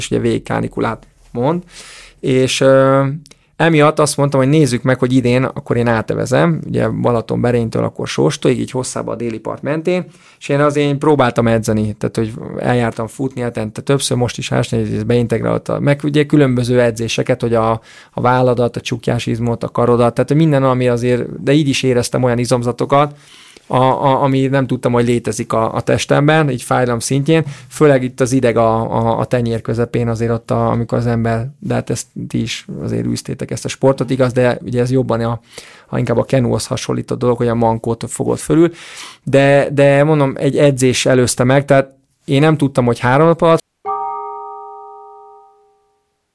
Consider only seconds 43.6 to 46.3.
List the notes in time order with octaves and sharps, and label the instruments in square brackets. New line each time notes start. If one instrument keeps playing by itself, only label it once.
[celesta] G#4 G5 A#5 D6 D#6